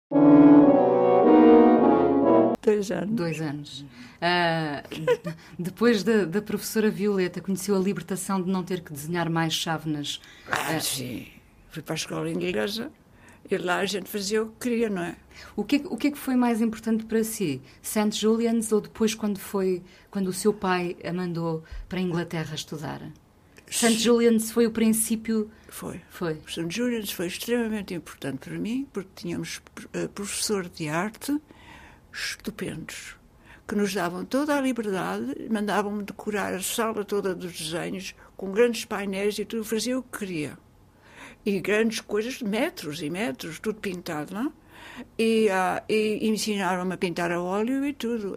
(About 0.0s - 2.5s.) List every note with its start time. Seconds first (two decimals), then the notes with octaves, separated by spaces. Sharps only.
0.12 D3 E3 C#4 D4
0.62 C3 F#3 B3 G4 C#5
1.23 A#3 B3 D#4 F#4 G#4 A#4
1.79 F2 C#3
2.22 B2 G3 A#3 E4 G4 C#5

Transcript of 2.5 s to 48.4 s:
Dois anos. Dois anos. De- depois da, da professora Violeta, conheceu a libertação de não ter que desenhar mais chávenas. Ah, sim. Fui para a escola inglesa e lá a gente fazia o que queria, não é? O que, é que- o que é que foi mais importante para si? St. Julian's ou depois quando foi quando o seu pai a mandou para a Inglaterra estudar? St. Julian's foi o princípio. Foi. Foi. St. Julian's foi extremamente importante para mim, porque tínhamos eh, professor de arte estupendos, que nos davam toda a liberdade, mandavam-me decorar a sala toda dos desenhos, com grandes painéis e tudo, fazia o que queria. E grandes coisas, metros e metros, tudo pintado, não? E, ah, e ensinaram-me a pintar a óleo e tudo.